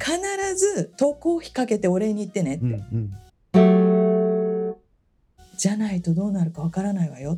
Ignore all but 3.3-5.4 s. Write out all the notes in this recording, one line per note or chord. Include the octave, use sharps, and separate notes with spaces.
F#3 A3 G4 A4 E5